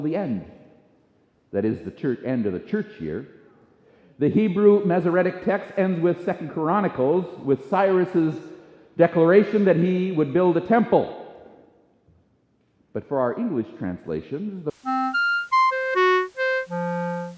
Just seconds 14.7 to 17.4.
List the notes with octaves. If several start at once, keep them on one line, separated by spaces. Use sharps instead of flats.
C4
F6
C6
C5
F#4
C5
F3